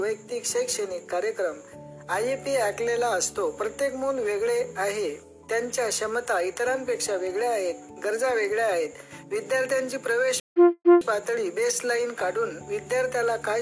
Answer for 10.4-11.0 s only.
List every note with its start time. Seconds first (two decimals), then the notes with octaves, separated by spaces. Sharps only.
10.57 F4
10.85 F4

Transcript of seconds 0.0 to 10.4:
वैयक्तिक शैक्षणिक कार्यक्रम आय पी आखलेला असतो. प्रत्येक मूल वेगळे आहे. त्यांच्या क्षमता इतरांपेक्षा वेगळ्या आहेत गरजा वेगळ्या आहेत. विद्यार्थ्यांची प्रवेश